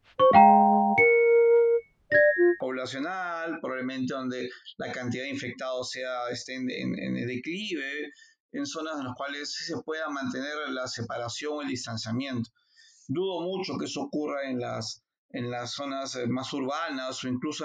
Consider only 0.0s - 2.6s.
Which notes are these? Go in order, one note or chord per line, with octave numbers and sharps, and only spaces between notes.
C5 C#6
G#3 F5 G5 A#5
A#4 C#7
D5 G#6 A#6
F4